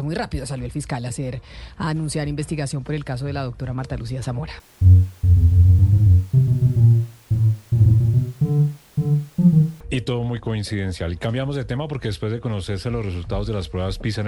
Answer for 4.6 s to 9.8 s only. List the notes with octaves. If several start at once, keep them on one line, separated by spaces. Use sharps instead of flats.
F#2
F2
E2
F2
F#2
G2
G#2
F#2
C3
B2
B2
A#2
A2
A#2
G#2
A2
A#2
B2
D3
D3
F3
D#3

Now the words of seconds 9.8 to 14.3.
Y todo muy coincidencial. Y cambiamos de tema porque después de conocerse los resultados de las pruebas PISA en